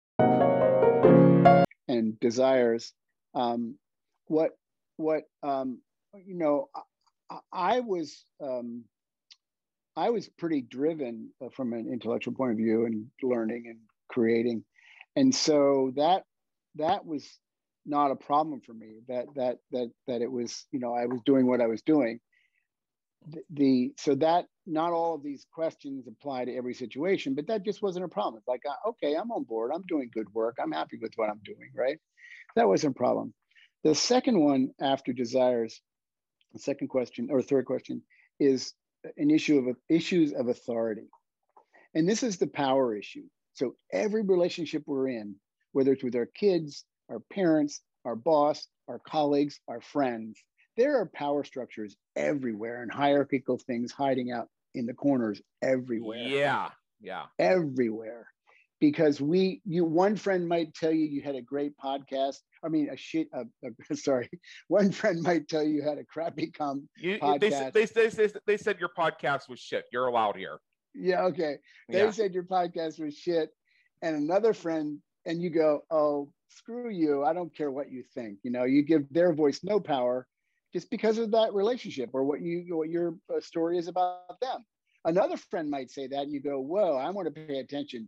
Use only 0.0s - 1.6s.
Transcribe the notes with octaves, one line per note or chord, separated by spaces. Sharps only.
C3 F#3 A#3 D#4 D#5 F#5
C#5 F5
C5 D#5
A#4
C#3 F3 A#3 C#4 G#4 C5
C#5 F5